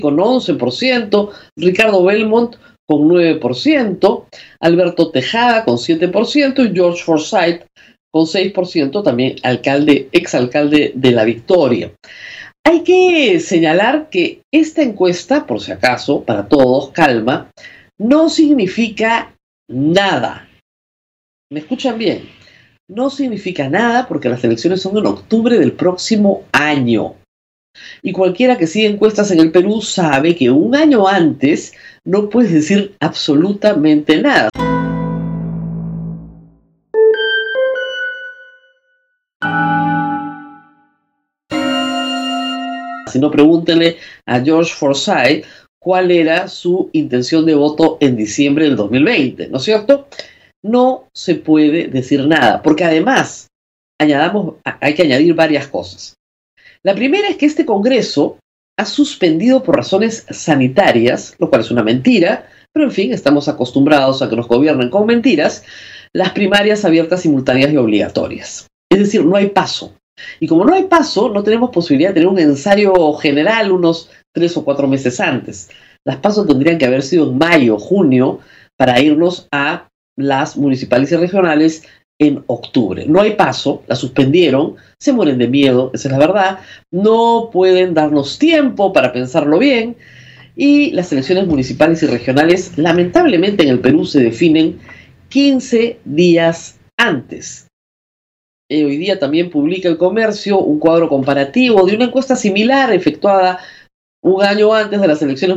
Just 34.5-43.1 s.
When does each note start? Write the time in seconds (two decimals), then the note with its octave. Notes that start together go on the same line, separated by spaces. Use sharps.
34.55 A#1 E3 A3 C4 B4
36.94 A4
37.14 G6
37.55 C5
37.75 F#6
39.42 E2 G#2 D4 G5 G#5 E6 F#6
41.51 C4 D#4 C#5 F5 E6 F6 A#6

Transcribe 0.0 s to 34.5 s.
con 11%, Ricardo Belmont con 9%, Alberto Tejada con 7% y George Forsyth con 6%, también alcalde, exalcalde de La Victoria. Hay que señalar que esta encuesta, por si acaso, para todos, calma, no significa nada. ¿Me escuchan bien? No significa nada porque las elecciones son en octubre del próximo año. Y cualquiera que siga encuestas en el Perú sabe que un año antes no puedes decir absolutamente nada.